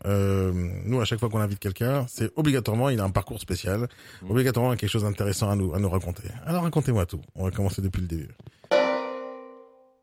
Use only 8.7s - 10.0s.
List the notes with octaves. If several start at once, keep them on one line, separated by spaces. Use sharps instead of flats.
C4 A#4 B4 D5